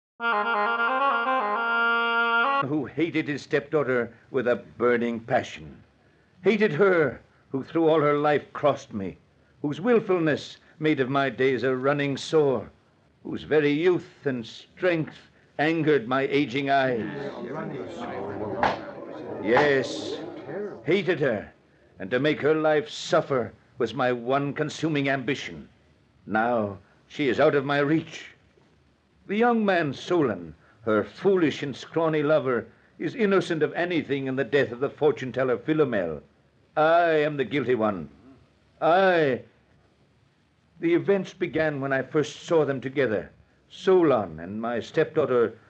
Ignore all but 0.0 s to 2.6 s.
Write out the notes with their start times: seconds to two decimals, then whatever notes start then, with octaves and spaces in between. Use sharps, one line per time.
0.22 A#3
0.33 G#3
0.44 A#3
0.55 G#3
0.66 A#3
0.77 A#3
0.89 C4
0.99 C#4
1.11 A#3
1.26 C4
1.40 G#3
1.55 A#3
2.45 C#4